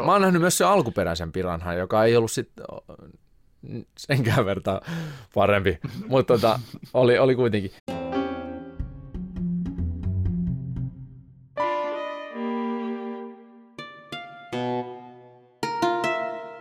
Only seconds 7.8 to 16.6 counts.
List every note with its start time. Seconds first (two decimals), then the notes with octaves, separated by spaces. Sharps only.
7.88 E2 G#2 C4
8.12 C#4 G4
8.79 C#3
9.14 F#3
9.36 F3
9.66 C#4
9.78 E2
10.03 F#2
10.25 F3
10.47 C3
10.76 C3
11.57 D4 F4 D5 B5
11.95 D#5
12.32 A#3 G4
13.79 D5
14.12 F5
14.53 B2
15.63 A#4
15.82 F4
16.04 E5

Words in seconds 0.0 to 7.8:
mä oon nähnyt myös se alkuperäisen piranhan, joka ei ollut sitten senkään vertaa parempi, mutta tota, oli, oli kuitenkin.